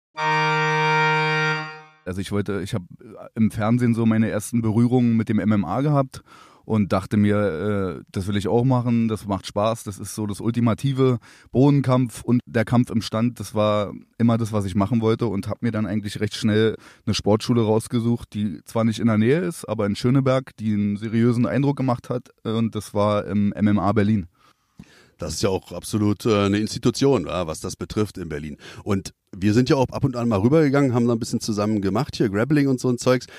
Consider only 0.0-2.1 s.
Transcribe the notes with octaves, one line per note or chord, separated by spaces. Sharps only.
D#3 A#4 D6